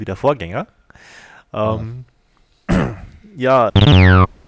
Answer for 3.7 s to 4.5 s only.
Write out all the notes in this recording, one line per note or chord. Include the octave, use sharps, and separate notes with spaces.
G2
G#2
D3
F#2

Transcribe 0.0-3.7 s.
der Vorgänger. Ähm, ja,